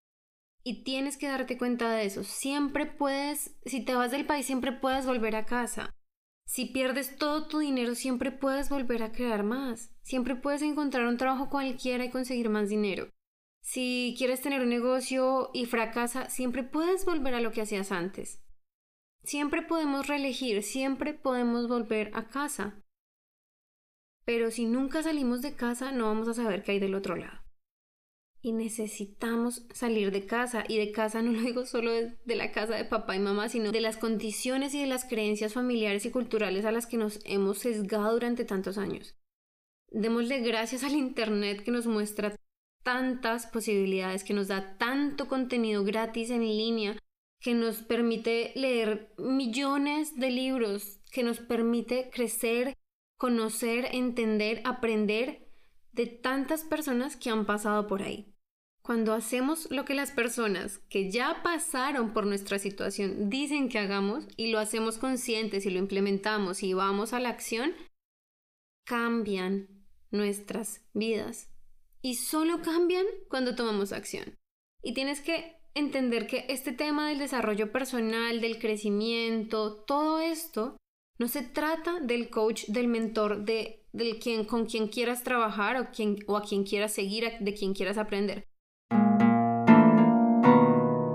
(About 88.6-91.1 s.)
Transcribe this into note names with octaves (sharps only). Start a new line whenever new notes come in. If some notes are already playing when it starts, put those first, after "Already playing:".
A#2 G#3
A#2
E3 A3 A#3 D4 F4 A4
A#3
B2 D#3 B3 B4 A#5